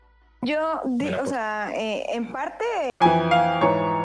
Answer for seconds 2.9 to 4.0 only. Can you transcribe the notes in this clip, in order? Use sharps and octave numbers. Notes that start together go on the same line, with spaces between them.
F2 E3 G#5
F5
G#2 E3 C#5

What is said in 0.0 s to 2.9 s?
yo, o sea, eh, en parte